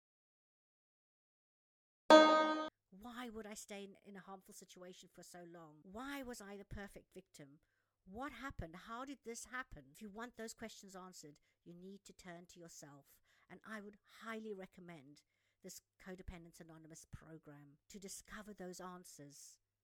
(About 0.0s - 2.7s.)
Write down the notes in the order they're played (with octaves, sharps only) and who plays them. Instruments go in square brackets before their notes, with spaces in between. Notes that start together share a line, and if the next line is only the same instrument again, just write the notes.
[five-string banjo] D#4